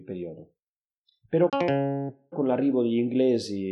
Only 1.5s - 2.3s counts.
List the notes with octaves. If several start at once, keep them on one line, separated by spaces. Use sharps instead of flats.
C#4
F3
C#3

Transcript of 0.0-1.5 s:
periodo. Però